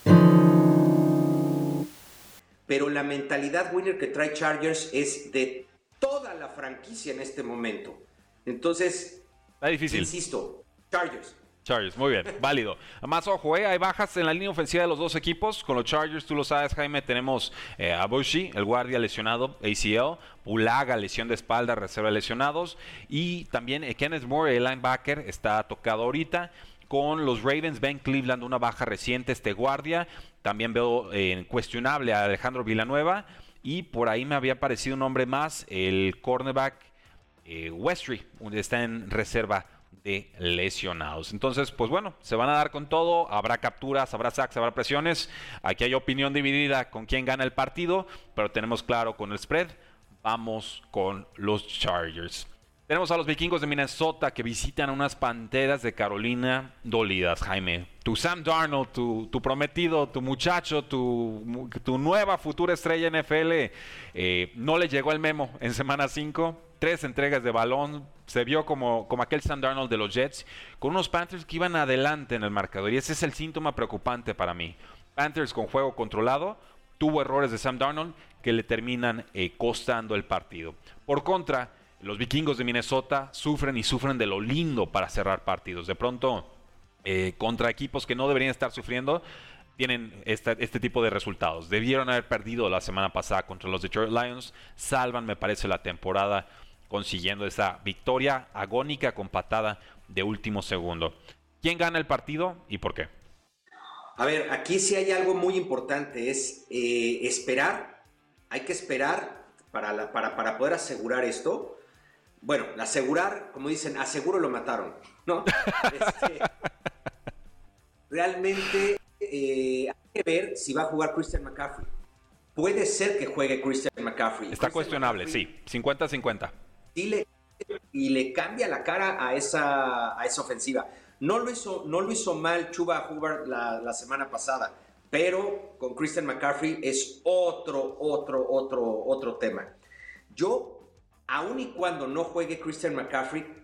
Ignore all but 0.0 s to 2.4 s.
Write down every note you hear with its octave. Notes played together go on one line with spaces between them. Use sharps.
D3 E3 F3 C#4 D#4